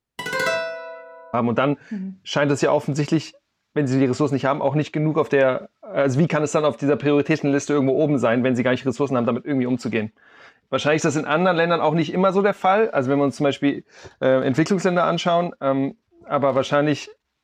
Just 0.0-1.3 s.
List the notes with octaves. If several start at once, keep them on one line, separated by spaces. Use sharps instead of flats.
B5
B4
C5
B4
E5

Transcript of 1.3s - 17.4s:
haben. Und dann mhm. scheint es ja offensichtlich, wenn sie die Ressourcen nicht haben, auch nicht genug auf der, also wie kann es dann auf dieser Prioritätenliste irgendwo oben sein, wenn sie gar nicht Ressourcen haben, damit irgendwie umzugehen? Wahrscheinlich ist das in anderen Ländern auch nicht immer so der Fall. Also wenn wir uns zum Beispiel äh, Entwicklungsländer anschauen, ähm, aber wahrscheinlich